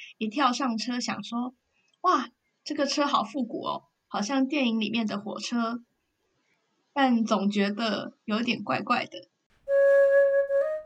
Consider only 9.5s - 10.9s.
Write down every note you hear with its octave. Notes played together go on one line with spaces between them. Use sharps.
C#5
C#5
D#5